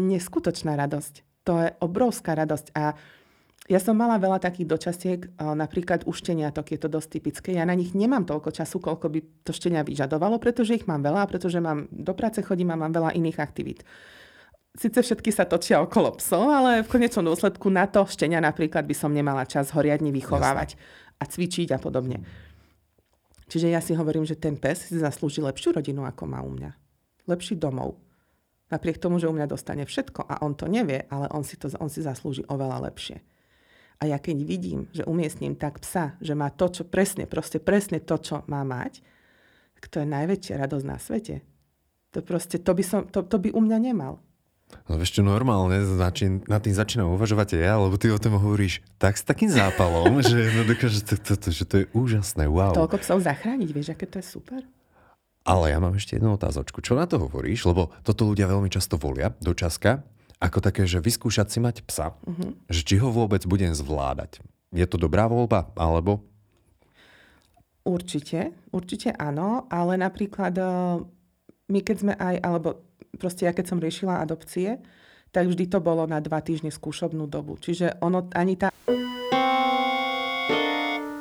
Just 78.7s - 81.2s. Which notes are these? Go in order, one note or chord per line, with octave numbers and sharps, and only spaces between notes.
B3 B5
C4 F5 F#5 C#6
D4 A4 A#4 D#5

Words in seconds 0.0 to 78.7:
neskutočná radosť. To je obrovská radosť. A ja som mala veľa takých dočasiek, napríklad u šteniatok je to dosť typické. Ja na nich nemám toľko času, koľko by to štenia vyžadovalo, pretože ich mám veľa, pretože mám do práce chodím a mám veľa iných aktivít. Sice všetky sa točia okolo psov, ale v konečnom dôsledku na to štenia napríklad by som nemala čas horiadne vychovávať Jasne. a cvičiť a podobne. Čiže ja si hovorím, že ten pes si zaslúži lepšiu rodinu, ako má u mňa. Lepší domov. Napriek tomu, že u mňa dostane všetko a on to nevie, ale on si, to, on si zaslúži oveľa lepšie. A ja keď vidím, že umiestním tak psa, že má to, čo presne, proste presne to, čo má mať, tak to je najväčšia radosť na svete. To proste, to by, som, to, to by u mňa nemal. No čo, normálne začín, na tým začínam uvažovať ja, lebo ty o tom hovoríš tak s takým zápalom, že, no dokáže, to, to, to, že to je úžasné, wow. Toľko psov zachrániť, vieš, aké to je super? Ale ja mám ešte jednu otázočku. Čo na to hovoríš? Lebo toto ľudia veľmi často volia do časka, ako také, že vyskúšať si mať psa, uh-huh. že či ho vôbec budem zvládať. Je to dobrá voľba, alebo? Určite, určite áno, ale napríklad eh, my keď sme aj, alebo proste ja keď som riešila adopcie, tak vždy to bolo na dva týždne skúšobnú dobu. Čiže ono, ani tá